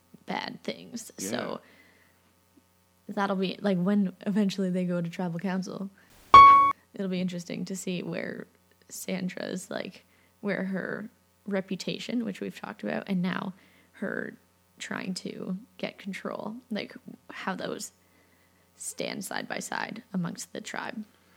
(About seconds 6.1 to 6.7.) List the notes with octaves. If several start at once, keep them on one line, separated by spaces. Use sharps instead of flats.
C#6